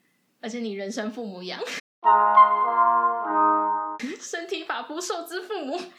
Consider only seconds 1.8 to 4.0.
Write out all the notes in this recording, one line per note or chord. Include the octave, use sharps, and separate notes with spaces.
G#3 F4 A#5
C6
A#3 F4 C6
G#3 D#4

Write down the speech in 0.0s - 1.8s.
而且你人生父母养，